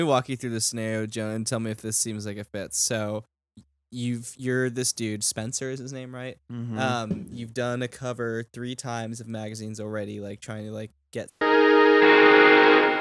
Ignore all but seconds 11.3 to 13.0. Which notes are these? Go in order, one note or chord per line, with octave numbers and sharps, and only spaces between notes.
D#4 G#4 A#4
C4 F#4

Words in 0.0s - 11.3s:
walk you through the scenario, Joan, and tell me if this seems like it fits. So, you've you're this dude, Spencer is his name, right? Mm-hmm. Um, you've done a cover three times of magazines already, like trying to like get